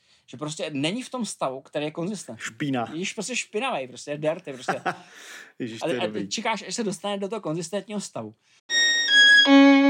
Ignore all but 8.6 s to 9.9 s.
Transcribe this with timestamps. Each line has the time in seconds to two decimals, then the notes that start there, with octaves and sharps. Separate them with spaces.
8.71 A#6
9.10 G#6
9.48 C#4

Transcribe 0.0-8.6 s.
Že prostě není v tom stavu, který je konzistentní. Špína. Ježíš prostě špinavý, prostě je dirty. Prostě. Ježíš, to je a, a čekáš, až se dostane do toho konzistentního stavu.